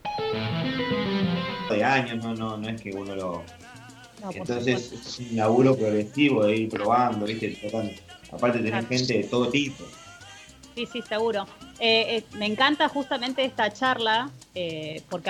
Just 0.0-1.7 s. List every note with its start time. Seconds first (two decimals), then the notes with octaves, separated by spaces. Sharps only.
0.06 G#5
0.19 A4
0.33 A2
0.52 E3
0.64 C4
0.79 B4
0.91 G#3
1.05 G3
1.24 F3
1.36 C4
1.49 B4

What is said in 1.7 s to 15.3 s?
de años, no, no, no es que uno lo... No, Entonces es un laburo progresivo de ir probando, ¿viste? Tratando. Aparte tener Claro. gente de todo tipo. Sí, sí, seguro. Eh, eh, me encanta justamente esta charla eh, porque